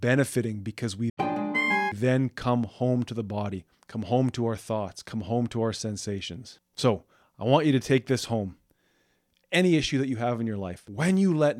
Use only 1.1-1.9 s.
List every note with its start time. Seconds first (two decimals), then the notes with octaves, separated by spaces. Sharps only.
1.19 B1 F3 D4 G#4 G5
1.36 G#3
1.55 A3 C6
1.70 G3 G#5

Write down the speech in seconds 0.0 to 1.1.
benefiting because we